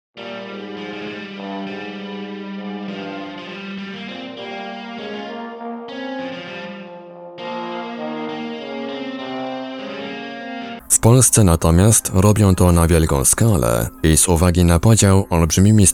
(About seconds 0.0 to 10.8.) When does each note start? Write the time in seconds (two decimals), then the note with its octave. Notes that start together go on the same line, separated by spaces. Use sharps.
0.17 A#2 G3
0.48 G#2
0.77 F3
0.93 G3
1.02 G#3
1.07 G3
1.37 G2
1.67 G#2 G3
1.98 G#2
2.57 G#2
2.87 G2 F3
3.38 F3
3.48 G3
3.79 G3
3.93 A#3
4.08 A#2 C4
4.37 G3 A#3
4.98 G#3 C#4
5.13 F4
5.28 A#3
5.58 A#3
5.88 C4 C#4
6.18 F3
6.33 F3
6.48 F3 G3
6.78 F3
7.08 F3
7.39 F3 A#3
7.98 D#3
8.29 A#3
8.59 C#3
8.89 C4
9.19 C3 C4
9.79 C#3 G#3
9.89 G3
9.99 A#3
10.39 C4
10.62 G3